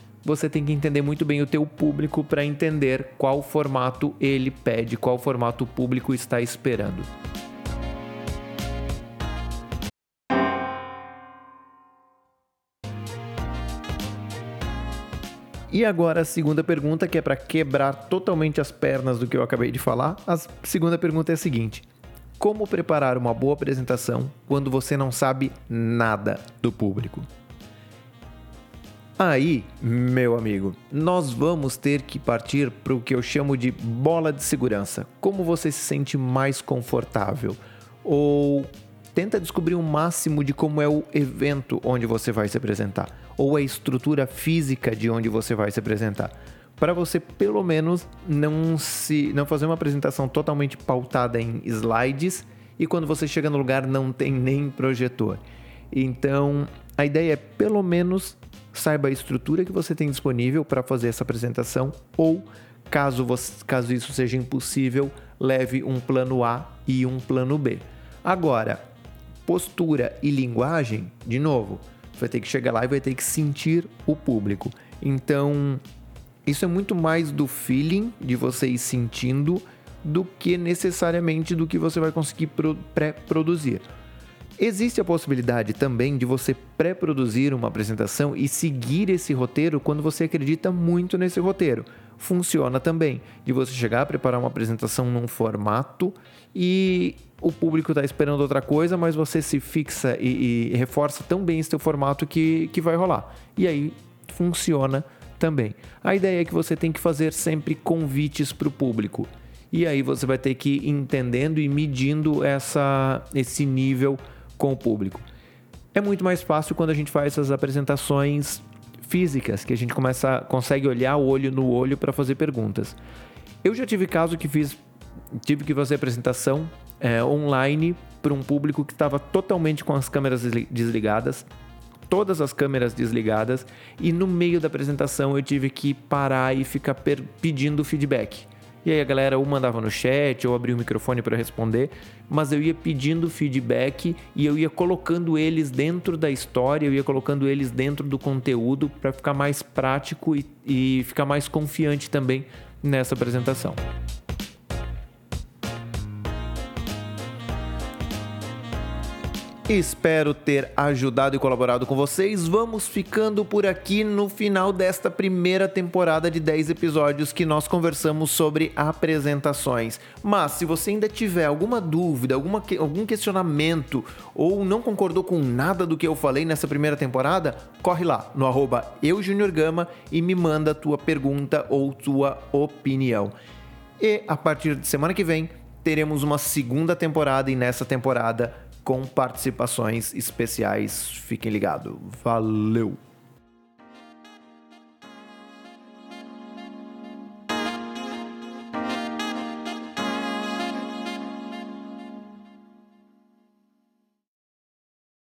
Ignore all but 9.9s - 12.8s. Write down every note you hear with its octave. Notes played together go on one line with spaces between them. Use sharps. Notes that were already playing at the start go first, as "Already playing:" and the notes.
F#2 C3 C4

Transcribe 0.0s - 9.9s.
você tem que entender muito bem o teu público para entender qual formato ele pede, qual formato o público está esperando.